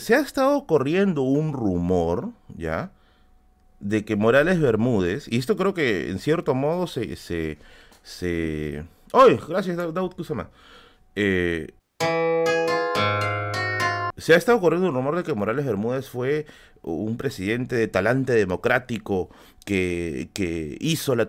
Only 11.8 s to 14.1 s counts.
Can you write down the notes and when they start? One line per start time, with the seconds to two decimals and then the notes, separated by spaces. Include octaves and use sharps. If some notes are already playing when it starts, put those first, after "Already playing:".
12.00 E3
12.46 G#4
12.67 F4
12.95 G#2
13.21 F5
13.54 F#4
13.80 F4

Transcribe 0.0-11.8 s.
se ha estado corriendo un rumor, ¿ya? De que Morales Bermúdez, y esto creo que en cierto modo se... se, se... ¡Ay! Gracias, Daud Kusama. Eh,